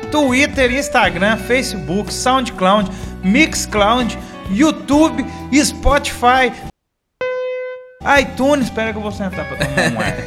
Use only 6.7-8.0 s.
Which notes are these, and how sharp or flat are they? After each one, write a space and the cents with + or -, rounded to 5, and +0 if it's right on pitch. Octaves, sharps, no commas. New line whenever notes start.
B4 +45